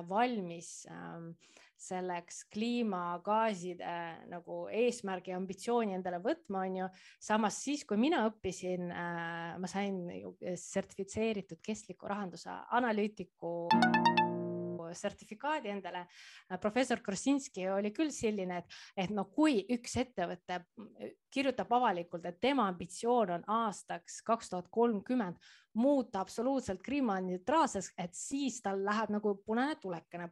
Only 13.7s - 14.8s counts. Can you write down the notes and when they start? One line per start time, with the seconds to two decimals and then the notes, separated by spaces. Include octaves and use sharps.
13.71 A#2 F3 A#3 D#4 A5
13.82 F#5
13.94 A5
14.05 A#5
14.17 A5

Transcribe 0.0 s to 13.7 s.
valmis ähm, selleks kliimagaaside nagu eesmärgi ambitsiooni endale võtma, on ju. samas siis, kui mina õppisin, äh, ma sain sertifitseeritud kestliku rahanduse analüütiku